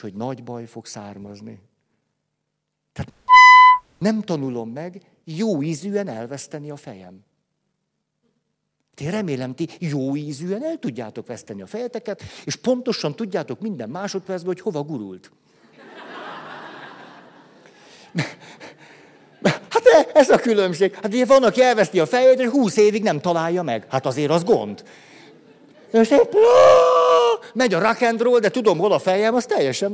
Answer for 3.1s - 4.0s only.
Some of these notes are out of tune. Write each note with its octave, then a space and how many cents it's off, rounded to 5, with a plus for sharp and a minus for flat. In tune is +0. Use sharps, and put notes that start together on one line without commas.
B5 +30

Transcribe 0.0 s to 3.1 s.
hogy nagy baj fog származni. Tehát